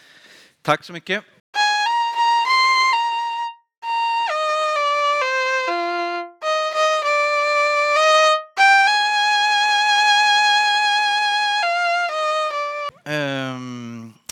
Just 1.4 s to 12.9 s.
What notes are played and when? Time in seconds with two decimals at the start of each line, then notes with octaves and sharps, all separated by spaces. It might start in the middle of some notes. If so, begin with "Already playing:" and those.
1.55 G#5
1.86 A#5
2.16 A#5
2.47 C6
2.93 A#5
3.85 A#5
4.29 D#5
4.75 D5
5.21 C5
5.68 F4
6.43 D#5
6.74 D#5
7.04 D5
7.95 D#5
8.57 G5
8.87 G#5
11.62 F5
12.08 D#5
12.54 D5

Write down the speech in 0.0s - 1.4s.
Tack så mycket.